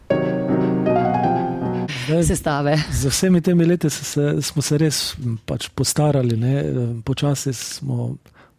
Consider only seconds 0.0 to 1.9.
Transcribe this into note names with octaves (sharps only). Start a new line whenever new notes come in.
C3 D#3 F#3 C#5
C3 D#3 F#3
B2 F#3 D#5
F5
F#5
G#5
C3 F3 G5
B2 F#3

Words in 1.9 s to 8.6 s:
Zdaj, sestave. Z vsemi temi leti se, smo se res pač postarali, počasi smo